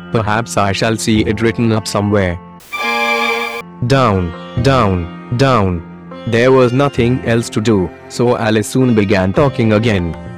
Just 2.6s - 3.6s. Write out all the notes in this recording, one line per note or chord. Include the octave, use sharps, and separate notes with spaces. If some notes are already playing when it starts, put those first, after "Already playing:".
A#3 D5 G#5 C6 D6 D7